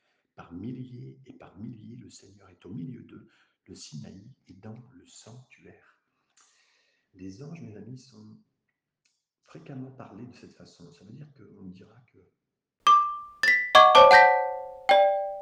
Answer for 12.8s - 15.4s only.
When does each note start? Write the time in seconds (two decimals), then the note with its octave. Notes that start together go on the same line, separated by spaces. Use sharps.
12.87 D6
13.43 A6 B6
13.75 D#5 F#5 C#6 D6 G#6
13.95 C5 C#5 A5 D6
14.11 F#5 A5 G6 A#6 B6
14.89 D5 G5